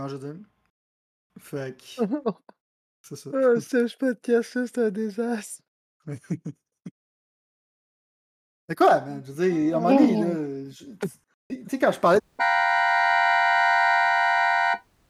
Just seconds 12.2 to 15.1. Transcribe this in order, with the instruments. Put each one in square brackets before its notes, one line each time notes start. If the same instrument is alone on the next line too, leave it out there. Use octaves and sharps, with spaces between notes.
[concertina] F5 G5 A#5 B5 F#6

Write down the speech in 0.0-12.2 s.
vois ce que je veux dire? Fait que. C'est ça. Ah, ce podcast-là, c'est un désastre. C'est quoi, man? Je veux dire, à un moment donné, là, je- tu sais, quand je parlais